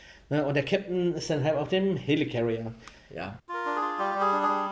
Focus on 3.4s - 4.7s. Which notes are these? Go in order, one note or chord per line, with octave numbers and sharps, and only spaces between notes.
F4 A#4
D4
G#4
F4
G3 G4
G3
G#4
D4
G#4
G3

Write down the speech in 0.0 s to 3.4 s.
Ne, Und der Captain ist dann halt auf dem Helicarrier. Ja.